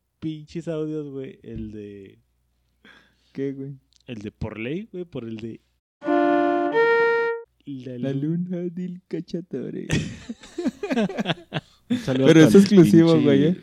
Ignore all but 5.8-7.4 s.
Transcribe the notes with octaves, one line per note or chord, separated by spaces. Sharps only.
D4 F4
A#4